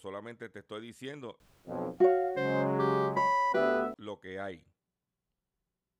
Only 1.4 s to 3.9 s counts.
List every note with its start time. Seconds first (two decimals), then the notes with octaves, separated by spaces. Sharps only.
1.67 B1 F2
2.00 F#4 C#5 F5
2.36 C#3 F#3 G#3 C5
2.79 G4
3.17 C#5 B5
3.54 D2 B3 G4 B4 E5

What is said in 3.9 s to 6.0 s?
lo que hay.